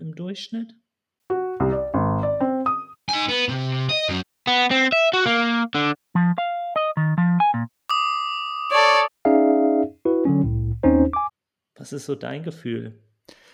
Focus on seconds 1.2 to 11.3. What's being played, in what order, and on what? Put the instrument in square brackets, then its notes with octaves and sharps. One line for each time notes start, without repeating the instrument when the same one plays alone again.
[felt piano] F#4
C2
D5
G#1
D5
C4
D#6
[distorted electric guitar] D#4 G#5
B3
C3
D#5
F#2 F#3
[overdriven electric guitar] B3
C4
E5
F#4
A#3
D3
[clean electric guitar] F3
F5
D#5
D#3
F3
G#5
A#2
[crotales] D6 D#6
[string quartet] A4 D5 [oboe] C#5
[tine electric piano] C#4 D#4 G#4 D5 E5 F5
E4 F#4 B4
D3 F#3 C#4
C2 A2
D#2 C4 C#4 D#4 C5
G#5 D6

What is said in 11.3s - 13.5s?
Was ist so dein Gefühl?